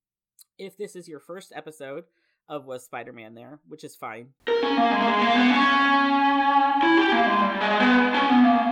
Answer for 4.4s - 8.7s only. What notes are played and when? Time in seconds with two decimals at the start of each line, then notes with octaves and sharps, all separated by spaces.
4.48 A#4
4.63 C#4
4.77 A#3
4.92 G#3
5.02 A#3
5.07 G#3
5.21 A#3
5.36 B3
5.50 C#4
6.83 E4
6.97 G4
7.12 A#3
7.26 G#3
7.41 G3
7.61 G#3
7.80 B3
8.14 C#4
8.29 B3
8.44 A#3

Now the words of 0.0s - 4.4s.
if this is your first episode of Was Spider Man There, which is fine.